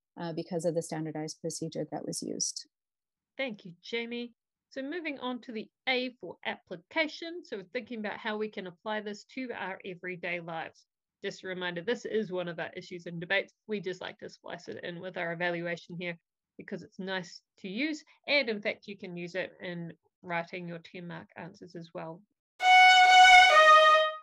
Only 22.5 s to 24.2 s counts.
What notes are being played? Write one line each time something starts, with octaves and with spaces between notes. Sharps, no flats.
F#5
F#5
D#5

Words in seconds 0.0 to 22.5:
uh, because of the standardized procedure that was used. Thank you, Jamie. So moving on to the A for application. So thinking about how we can apply this to our everyday lives. Just a reminder, this is one of our issues and debates. We just like to splice it in with our evaluation here because it's nice to use. And in fact, you can use it in writing your 10 mark answers as well.